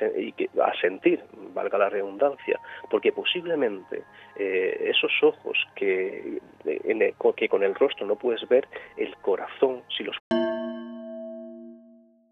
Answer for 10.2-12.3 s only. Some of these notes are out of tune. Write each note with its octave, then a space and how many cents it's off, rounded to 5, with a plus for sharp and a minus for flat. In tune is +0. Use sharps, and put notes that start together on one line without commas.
A#3 +20 F4 -40 E5 -20